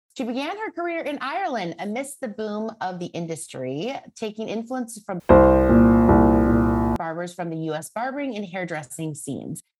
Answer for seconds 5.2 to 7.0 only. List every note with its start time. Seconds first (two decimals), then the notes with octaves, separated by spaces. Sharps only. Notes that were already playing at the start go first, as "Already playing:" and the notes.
5.29 C2 C5
5.69 A#2
6.08 C2
6.47 A#2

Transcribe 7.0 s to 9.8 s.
barbers from the US barbering and hairdressing scenes.